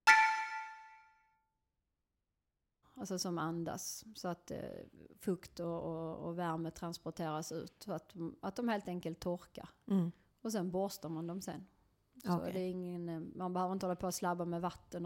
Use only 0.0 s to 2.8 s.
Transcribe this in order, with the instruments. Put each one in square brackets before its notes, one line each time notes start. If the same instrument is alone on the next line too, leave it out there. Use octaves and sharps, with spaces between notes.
[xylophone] A5 F6 A6 B6 C#7 D7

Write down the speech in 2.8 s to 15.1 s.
Alltså som andas. Så att eh, fukt och, och, och värme transporteras ut. Så att, att de helt enkelt torkar. Och sen borstar man dem sen. Så Okej. det är ingen, eh, man behöver inte hålla på och slabba med vatten